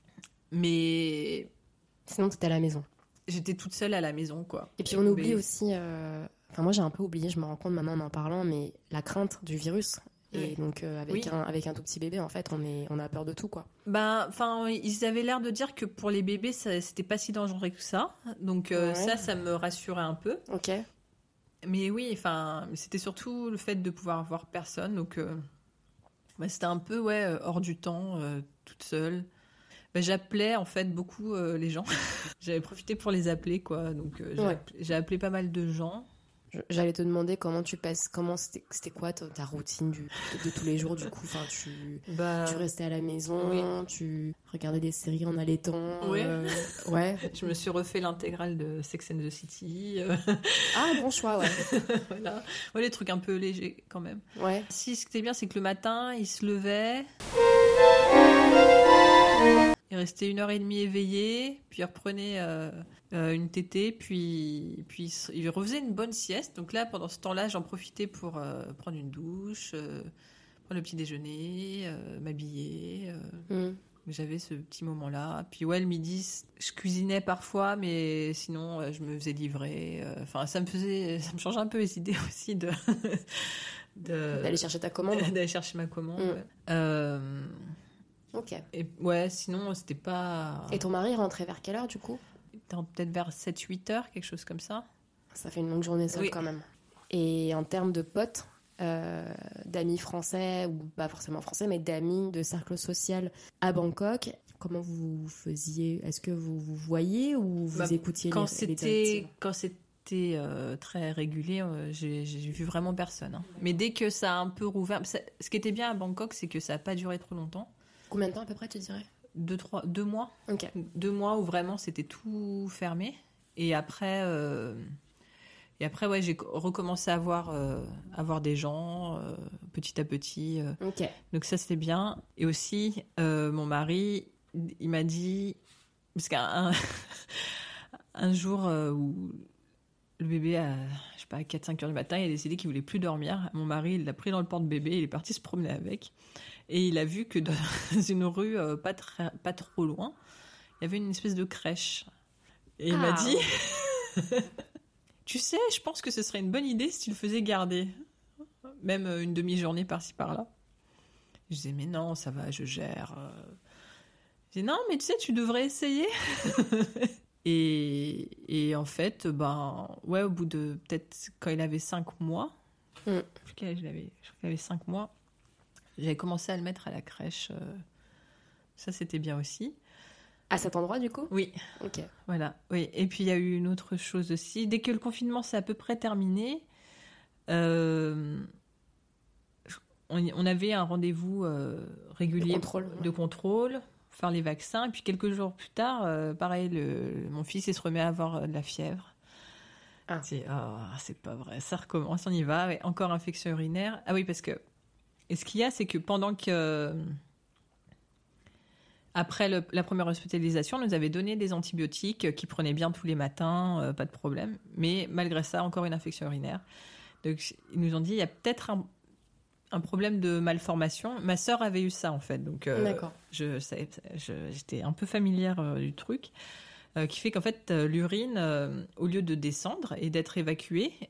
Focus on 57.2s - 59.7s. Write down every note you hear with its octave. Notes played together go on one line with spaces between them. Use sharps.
A#4 C5
B4 C5 E5 A5
C#4 D#4 F4 G4 C5 C#5
B4 C5 F5
D#4 F4 C5 A5 B5 A6
A#3 D#4 D#5